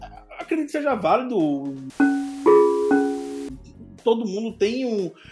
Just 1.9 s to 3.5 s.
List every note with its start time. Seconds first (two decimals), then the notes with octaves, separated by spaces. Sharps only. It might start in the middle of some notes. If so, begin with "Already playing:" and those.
2.00 C#4
2.46 F4 G#4
2.91 C#4